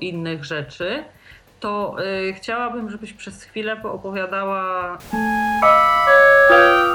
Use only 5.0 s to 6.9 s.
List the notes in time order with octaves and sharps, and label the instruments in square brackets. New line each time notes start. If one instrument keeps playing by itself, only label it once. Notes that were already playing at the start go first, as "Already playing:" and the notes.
[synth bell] A3 [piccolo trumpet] G#5
[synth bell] D#5 F5 [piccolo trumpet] B5 [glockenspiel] D6 E6 C#7
[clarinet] C#5 [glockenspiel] D6
[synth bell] F4 B4 F5 [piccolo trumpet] G5 [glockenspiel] D#6 F6 F7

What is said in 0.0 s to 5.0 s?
innych rzeczy. To chciałabym, żebyś przez chwilę poopowiadała